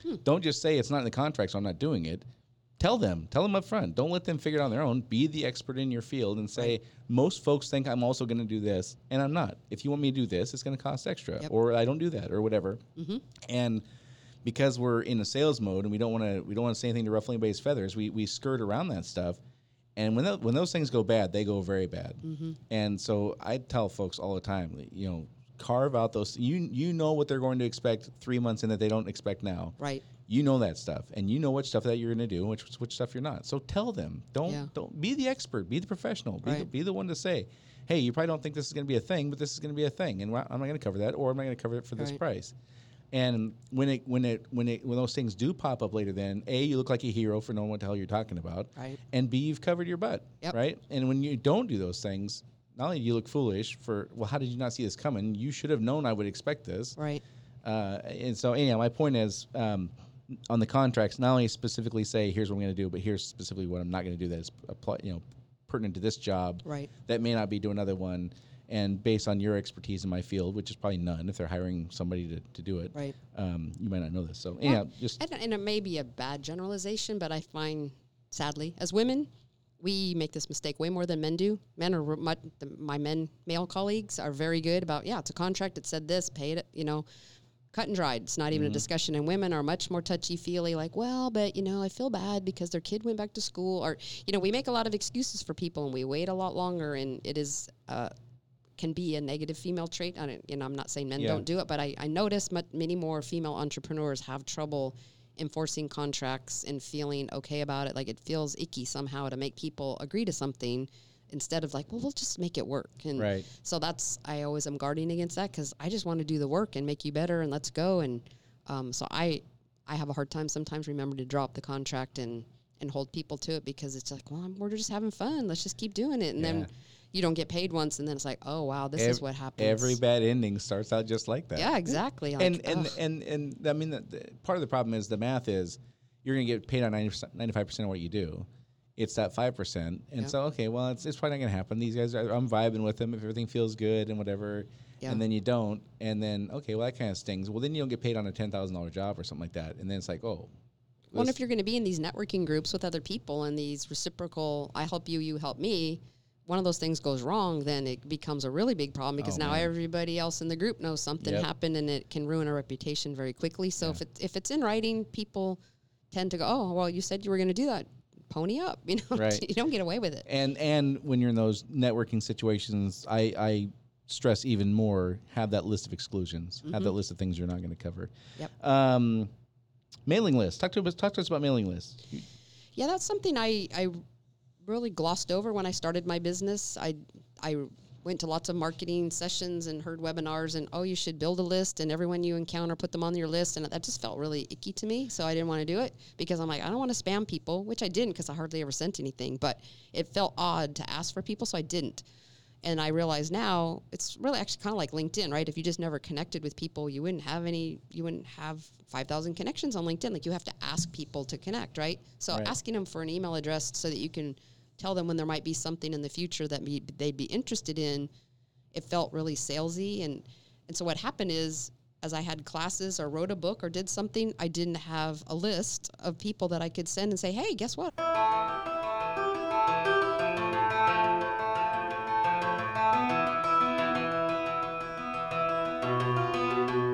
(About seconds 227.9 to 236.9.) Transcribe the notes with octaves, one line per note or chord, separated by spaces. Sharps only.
E4
A3
E3
G4
E4
A3
E3
G4
E4
A3
E3
G4
E4
F3
A2
A2
A3
F3
A2
A2
A3
F3
A2
A2
A3
F3
A2
A2
A3
B3
E3
E3
E4
B3
E3
E3
E4
B3
E3
E3
E4
B3
E3
E3
E4
B3
B2
B2
F4
B3
B2
B2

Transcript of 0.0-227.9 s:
Don't just say it's not in the contract, so I'm not doing it. Tell them, tell them up front. Don't let them figure it out on their own. Be the expert in your field and say, most folks think I'm also going to do this, and I'm not. If you want me to do this, it's going to cost extra, Yep. or I don't do that, or whatever. Mm-hmm. And because we're in a sales mode and we don't want to, we don't want to say anything to ruffle anybody's feathers. We we skirt around that stuff. And when when those things go bad, they go very bad. Mm-hmm. And so I tell folks all the time, that, you know, carve out those. You you know what they're going to expect three months in that they don't expect now. Right. You know that stuff, and you know what stuff that you're going to do, and which which stuff you're not. So tell them. Don't Yeah. don't be the expert. Be the professional. Be, the, be the one to say, hey, you probably don't think this is going to be a thing, but this is going to be a thing, and I'm not going to cover that, or I'm not going to cover it for this Right. price. And when it when it when it when those things do pop up later, then a you look like a hero for knowing what the hell you're talking about, Right. and b you've covered your butt, Yep. right? And when you don't do those things, not only do you look foolish for well, how did you not see this coming? You should have known I would expect this, Right. uh, and so anyhow, my point is um, on the contracts, not only specifically say here's what I'm going to do, but here's specifically what I'm not going to do that is apply, you know, pertinent to this job. Right. That may not be to another one, and based on your expertise in my field, which is probably none, if they're hiring somebody to, to do it, Right. Um, you might not know this. So anyhow, just And, and it may be a bad generalization, but I find, sadly, as women, we make this mistake way more than men do. Men are the, my men, male colleagues are very good about, yeah, it's a contract. It said this, paid it, you know, cut and dried. It's not even a discussion. And women are much more touchy feely, like, well, but, you know, I feel bad because their kid went back to school. Or, you know, we make a lot of excuses for people and we wait a lot longer. And it is, uh, can be a negative female trait. I you know, I'm not saying men Yeah. don't do it, but I, I notice many more female entrepreneurs have trouble enforcing contracts and feeling okay about it. Like it feels icky somehow to make people agree to something instead of like, well, we'll just make it work. And Right. so that's, I always am guarding against that because I just want to do the work and make you better and let's go. And um, so I, I have a hard time sometimes remember to drop the contract and, and hold people to it because it's like, well, I'm, we're just having fun. Let's just keep doing it. And Yeah. then you don't get paid once. And then it's like, oh, wow, this is what happens. Every bad ending starts out just like that. Yeah, exactly. Like, and and, ugh. and and I mean, the, the, part of the problem is the math is you're going to get paid on 95 percent of what you do. It's that five percent, and Yep. so okay, well, it's, it's probably not going to happen. These guys, are, I'm vibing with them if everything feels good and whatever, Yeah. and then you don't, and then okay, well, that kind of stings. Well, then you don't get paid on a ten thousand dollar job or something like that, and then it's like, oh, Well, if you're going to be in these networking groups with other people and these reciprocal, I help you, you help me, one of those things goes wrong, then it becomes a really big problem because Oh, now man. everybody else in the group knows something Yep. happened and it can ruin a reputation very quickly. So if it if it's in writing, people tend to go, oh, well, you said you were going to do that. pony up. You know, Right. you don't get away with it. And and when you're in those networking situations, I, I stress even more have that list of exclusions, have that list of things you're not going to cover. Mm-hmm. Yep. Um, mailing list. Talk to us. Talk to us about mailing lists. Yeah, that's something I, I really glossed over when I started my business. I I went to lots of marketing sessions and heard webinars and oh you should build a list and everyone you encounter put them on your list and that just felt really icky to me so I didn't want to do it because I'm like I don't want to spam people which I didn't because I hardly ever sent anything but it felt odd to ask for people so I didn't and I realize now it's really actually kind of like LinkedIn, right? If you just never connected with people, you wouldn't have any, you wouldn't have 5,000 connections on LinkedIn. Like you have to ask people to connect, right? So Right. asking them for an email address so that you can tell them when there might be something in the future that be, they'd be interested in, it felt really salesy. And, and so what happened is, as I had classes or wrote a book or did something, I didn't have a list of people that I could send and say, hey, guess what?